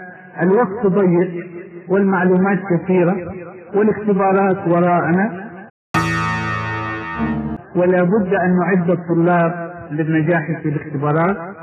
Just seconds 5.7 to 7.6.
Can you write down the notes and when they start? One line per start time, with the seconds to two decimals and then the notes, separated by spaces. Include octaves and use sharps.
5.94 E2 A2
7.15 D2 D#3 A#3